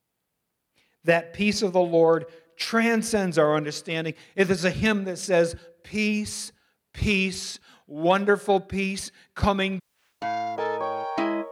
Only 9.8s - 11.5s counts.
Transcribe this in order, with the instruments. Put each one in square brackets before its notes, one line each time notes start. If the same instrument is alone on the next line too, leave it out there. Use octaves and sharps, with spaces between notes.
[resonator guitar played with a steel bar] A2 [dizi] F5
[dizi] A4 [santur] A#4 D#5 G#5
[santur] C#5 [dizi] G5
[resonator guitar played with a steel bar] G#3 E4 D#5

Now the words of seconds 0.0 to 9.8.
That peace of the Lord transcends our understanding. If there's a hymn that says, Peace, peace, wonderful peace coming